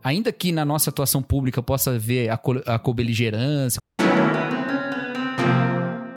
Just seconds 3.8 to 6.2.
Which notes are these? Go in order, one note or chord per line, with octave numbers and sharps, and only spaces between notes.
D#3 F#3 A3 B3 C#4 E4
A#3
B3
C4
C#4
B3
C4
C3 F3 A#3 C4